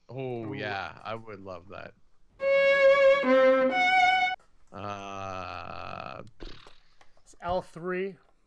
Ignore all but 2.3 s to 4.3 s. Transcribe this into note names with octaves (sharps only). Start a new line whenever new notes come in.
C#5
C4
F#5